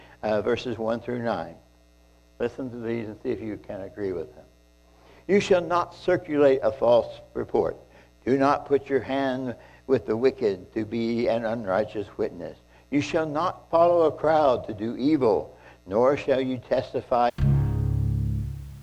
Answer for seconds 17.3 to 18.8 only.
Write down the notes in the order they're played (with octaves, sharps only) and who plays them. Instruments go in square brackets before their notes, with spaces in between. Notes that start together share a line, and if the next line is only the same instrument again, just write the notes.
[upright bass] C#2 G#2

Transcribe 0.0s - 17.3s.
uh, verses 1 through 9. Listen to these and see if you can agree with them. You shall not circulate a false report. Do not put your hand with the wicked to be an unrighteous witness. You shall not follow a crowd to do evil, nor shall you testify